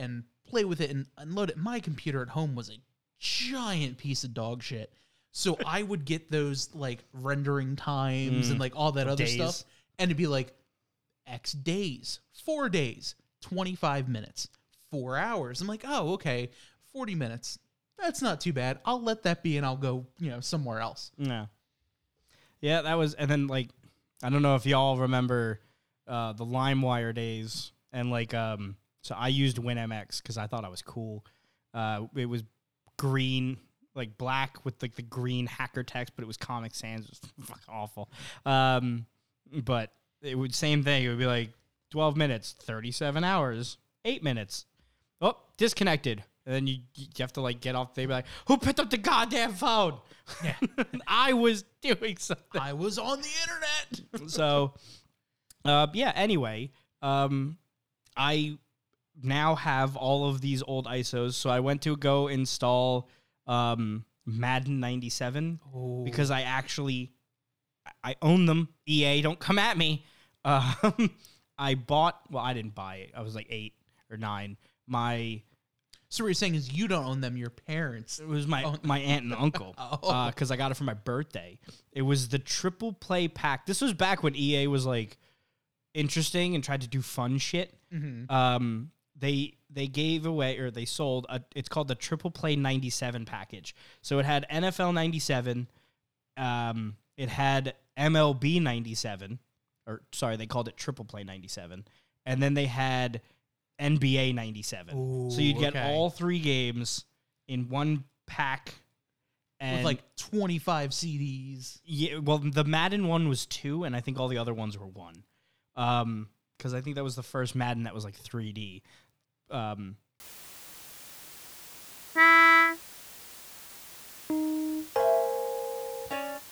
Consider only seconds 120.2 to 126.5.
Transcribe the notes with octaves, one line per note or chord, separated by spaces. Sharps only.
E4
D#4
A3 A#4 C5 E5 G#5
C#4 C#5 D5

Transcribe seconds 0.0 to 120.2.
and play with it and unload it. My computer at home was a giant piece of dog shit. So I would get those like rendering times and like all that other Days. stuff, and it'd be like X days, four days, twenty five minutes, four hours. I'm like, oh okay, forty minutes. That's not too bad. I'll let that be, and I'll go, you know, somewhere else. No. Yeah, that was, and then like, I don't know if y'all remember uh, the LimeWire days, and like, um, so I used WinMX because I thought I was cool. Uh, it was green, like black with like the green hacker text, but it was Comic Sans. It was fucking awful. Um, but it would same thing. It would be like twelve minutes, thirty-seven hours, eight minutes. Oh, disconnected. And then you you have to like get off. They'd be like, "Who picked up the goddamn phone?" Yeah. I was doing something. I was on the internet. So, uh, yeah. Anyway, um, I now have all of these old ISOs. So I went to go install um, Madden '97 because I actually I own them. EA, don't come at me. Um, I bought. Well, I didn't buy it. I was like eight or nine. My So what you're saying is you don't own them, your parents. It was my my aunt and uncle Oh. because I got it for my birthday. It was the triple play pack. This was back when EA was like interesting and tried to do fun shit. Um, they they gave away or they sold a. It's called the triple play ninety seven package. So it had NFL ninety seven. Um, it had MLB ninety seven, or sorry, they called it triple play ninety seven, and then they had NBA ninety seven. so you'd get okay. all three games in one pack. And with like 25 CDs. yeah, well, the Madden one was two, and I think all the other ones were one. Um, because I think that was the first Madden that was like 3D. Um,